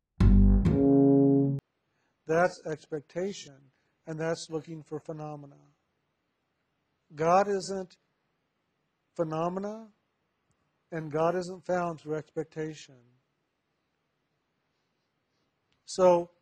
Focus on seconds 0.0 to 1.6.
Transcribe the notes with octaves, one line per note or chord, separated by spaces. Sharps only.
G1
C#3 E3 A#3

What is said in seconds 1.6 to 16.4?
That's expectation, and that's looking for phenomena. God isn't phenomena, and God isn't found through expectation. So